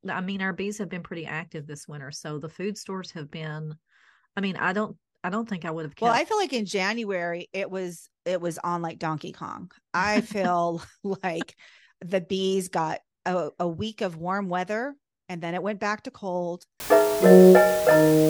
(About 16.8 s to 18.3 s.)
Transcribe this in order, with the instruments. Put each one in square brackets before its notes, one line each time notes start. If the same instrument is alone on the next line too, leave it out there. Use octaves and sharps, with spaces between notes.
[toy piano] D#4 G#4 B4 E5 A#5
[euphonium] F#3 [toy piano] F#4 A#4 D#5
[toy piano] B4 D#5 G#5
[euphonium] D#3 [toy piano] B4 D#5 A#5